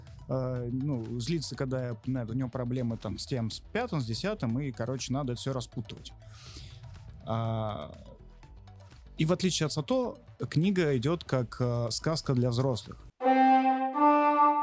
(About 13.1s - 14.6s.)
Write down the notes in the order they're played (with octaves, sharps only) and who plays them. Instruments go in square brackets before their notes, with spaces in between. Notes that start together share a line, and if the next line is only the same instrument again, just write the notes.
[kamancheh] C4
D4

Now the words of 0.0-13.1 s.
Э, ну, злится, когда нет, у него проблемы там с тем, с пятым, с десятым, и, короче, надо это все распутывать. А, и в отличие от Сато, книга идет как э, сказка для взрослых.